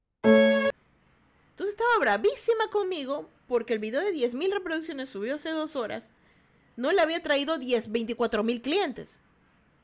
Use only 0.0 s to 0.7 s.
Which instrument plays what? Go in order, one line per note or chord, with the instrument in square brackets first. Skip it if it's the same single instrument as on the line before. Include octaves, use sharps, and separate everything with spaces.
[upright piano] A3 [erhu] C#5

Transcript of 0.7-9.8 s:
Entonces estaba bravísima conmigo porque el video de 10.000 reproducciones subió hace dos horas. No le había traído 10, mil clientes.